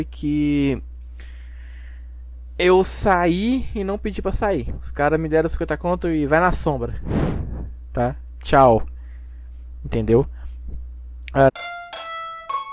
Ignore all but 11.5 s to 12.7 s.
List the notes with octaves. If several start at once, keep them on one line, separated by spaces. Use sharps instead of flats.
F5
E5
C#6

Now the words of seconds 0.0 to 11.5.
que eu saí e não pedi para sair. Os caras me deram 50 conto e vai na sombra. Tá? Tchau. Entendeu? Ah,